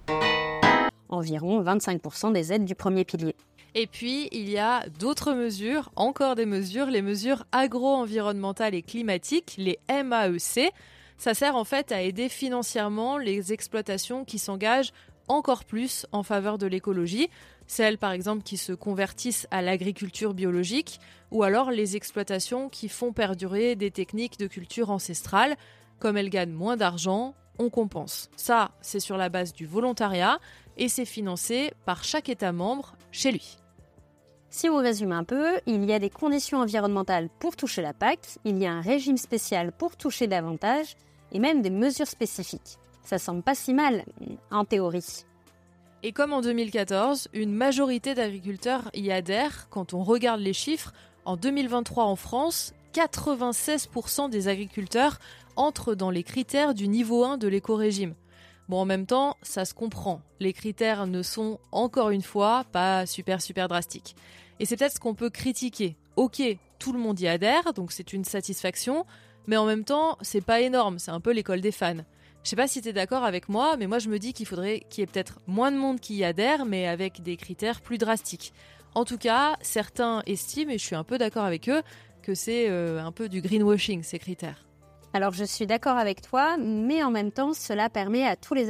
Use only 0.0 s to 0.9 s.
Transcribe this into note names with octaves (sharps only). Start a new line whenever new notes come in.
D#3
B4 D#5 F#5 A5
B3 C4 D#4 E4 F#4 G#4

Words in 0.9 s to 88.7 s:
environ 25% des aides du premier pilier. Et puis, il y a d'autres mesures, encore des mesures, les mesures agro-environnementales et climatiques, les MAEC. Ça sert en fait à aider financièrement les exploitations qui s'engagent encore plus en faveur de l'écologie, celles par exemple qui se convertissent à l'agriculture biologique, ou alors les exploitations qui font perdurer des techniques de culture ancestrale. Comme elles gagnent moins d'argent, on compense. Ça, c'est sur la base du volontariat et c'est financé par chaque État membre chez lui. Si on résume un peu, il y a des conditions environnementales pour toucher la PAC, il y a un régime spécial pour toucher davantage, et même des mesures spécifiques. Ça semble pas si mal, en théorie. Et comme en 2014, une majorité d'agriculteurs y adhèrent, quand on regarde les chiffres, en 2023 en France, 96% des agriculteurs entrent dans les critères du niveau 1 de l'éco-régime. Bon, en même temps, ça se comprend. Les critères ne sont, encore une fois, pas super super drastiques. Et c'est peut-être ce qu'on peut critiquer. Ok, tout le monde y adhère, donc c'est une satisfaction, mais en même temps, c'est pas énorme, c'est un peu l'école des fans. Je sais pas si t'es d'accord avec moi, mais moi je me dis qu'il faudrait qu'il y ait peut-être moins de monde qui y adhère, mais avec des critères plus drastiques. En tout cas, certains estiment, et je suis un peu d'accord avec eux, que c'est euh, un peu du greenwashing ces critères. Alors je suis d'accord avec toi, mais en même temps, cela permet à tous les